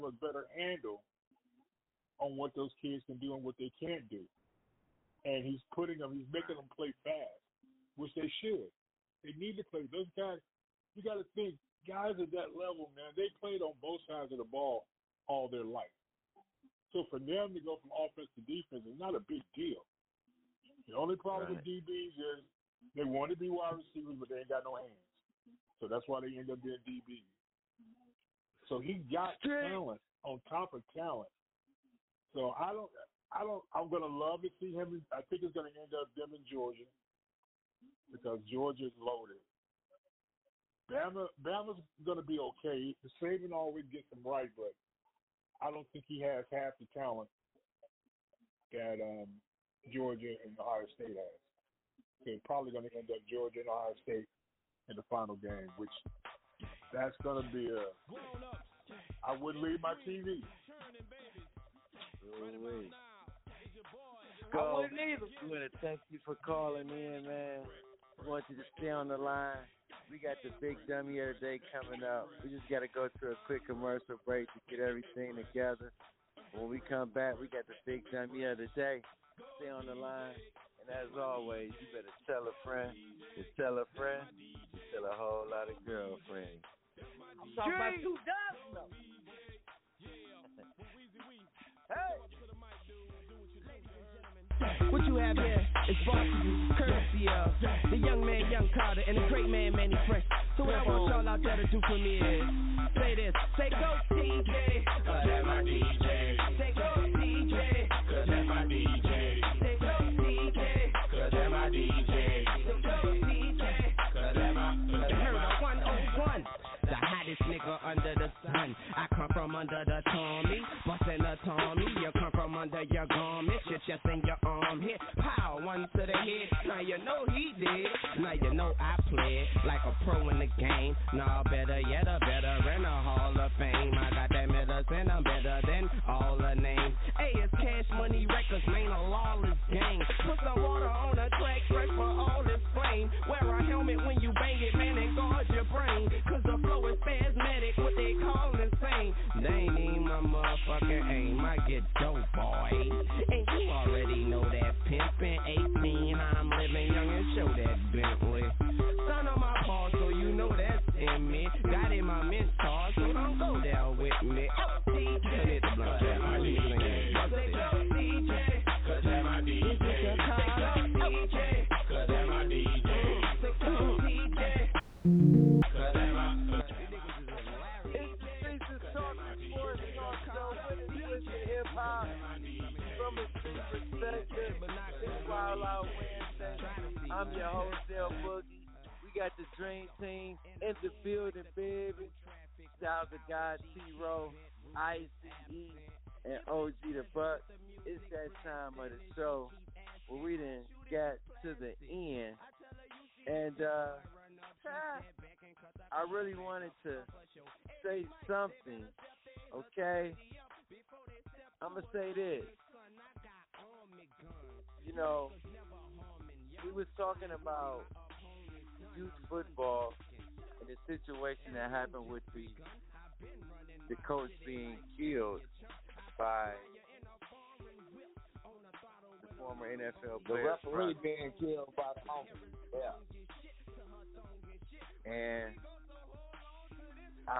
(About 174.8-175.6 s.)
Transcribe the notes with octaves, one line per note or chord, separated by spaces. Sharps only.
F3
D3
A#3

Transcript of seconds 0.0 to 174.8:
a better handle on what those kids can do and what they can't do. And he's putting them, he's making them play fast, which they should. They need to play. Those guys, you got to think, guys at that level, man, they played on both sides of the ball all their life. So for them to go from offense to defense is not a big deal. The only problem with DBs is they want to be wide receivers, but they ain't got no hands. So that's why they end up being DBs. So he got talent on top of talent. So I don't, I don't, I'm gonna love to see him. I think it's gonna end up them in Georgia because Georgia's loaded. Bama, Bama's gonna be okay. Saban always gets them right, but I don't think he has half the talent that um, Georgia and Ohio State has. They're probably going to end up Georgia and Ohio State in the final game, which that's going to be a. I wouldn't leave my TV. Ooh-wee. I Go. wouldn't either. We want to thank you for calling in, man. I want you to stay on the line. We got the big dummy of the day coming up. We just got to go through a quick commercial break to get everything together. When we come back, we got the big dummy of the day. Stay on the line. And as always, you better tell a friend to tell a friend to tell a whole lot of girlfriends. I'm talking about two dozen Hey. What you have here is brought to you courtesy of the young man, Young Carter, and the great man, Mannie Fresh. So what I want y'all out there to do for me is say this, say go DJ, cause that's my DJ. Say go DJ, cause that's my DJ. Say go DJ, cause that's my DJ. Say go DJ, cause that's my, cause that's my. 101 the hottest nigga under the sun. I come from under the Tommy, bustin' a Tommy. You come from under your garment, your chest and your arm hit. Pow, one to the head. Now you know he did. Now you know I played like a pro in the game. Nah, better yet, a better veteran, a Hall of Fame. I got that medicine, I'm better than all the names. Hey, it's Cash Money Records, man, a lawless gang. Put some water on the track, fresh for all this flame. Wear a helmet when you bang it, man, brain. Cause the flow is spasmodic, what they call insane. They ain't even my motherfucking aim. I get dope, boy. And you already know that pimpin' 18, I'm living young and show that Bentley. Son of my paw, so you know that's in me. Got in my mentor, so don't go down with me. Oh,